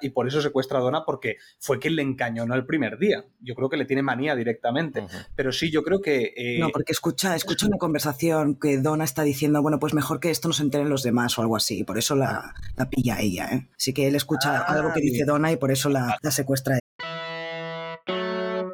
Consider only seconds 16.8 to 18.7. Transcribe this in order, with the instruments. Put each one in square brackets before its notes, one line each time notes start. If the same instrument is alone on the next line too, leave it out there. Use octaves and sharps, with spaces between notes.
[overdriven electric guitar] B4 E5
[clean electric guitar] F#3 [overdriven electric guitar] A3